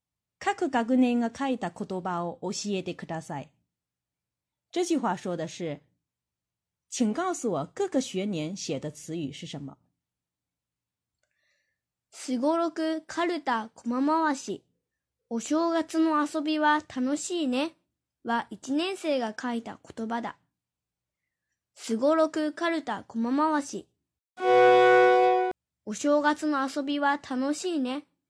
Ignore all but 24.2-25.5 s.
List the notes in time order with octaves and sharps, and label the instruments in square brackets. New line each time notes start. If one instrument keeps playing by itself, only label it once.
[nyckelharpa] F#4 B4